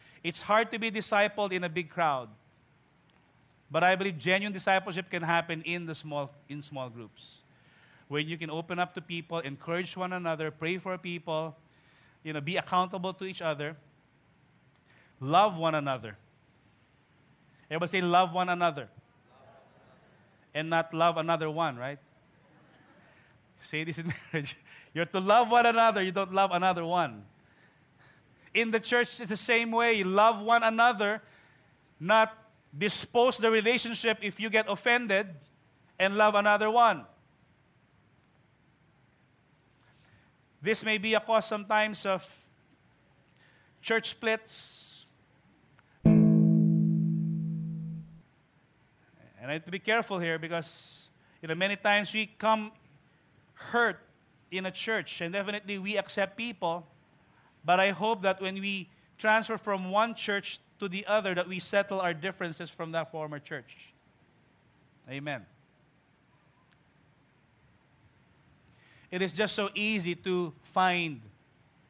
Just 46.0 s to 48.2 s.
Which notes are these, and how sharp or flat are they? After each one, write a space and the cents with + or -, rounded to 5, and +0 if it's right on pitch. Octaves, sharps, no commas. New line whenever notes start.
E3 -30 A3 -45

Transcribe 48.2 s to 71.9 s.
And I have to be careful here because you know many times we come hurt in a church and definitely we accept people. But I hope that when we transfer from one church to the other that we settle our differences from that former church. Amen. It is just so easy to find